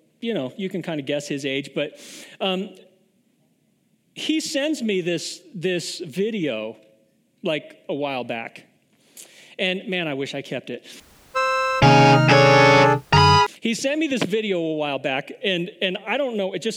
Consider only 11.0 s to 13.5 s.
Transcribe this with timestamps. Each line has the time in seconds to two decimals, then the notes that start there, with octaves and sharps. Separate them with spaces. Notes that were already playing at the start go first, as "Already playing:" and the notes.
11.35 C5 E6
11.82 C3 D#3 A#3 C#4 D#4 G#4 F6
12.29 F#2 D4 G#4 A4 C#5
13.13 F#2 D3 G#4 A#5 B5 D#6 F6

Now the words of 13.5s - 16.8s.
He sent me this video a while back, and, and I don't know, it's just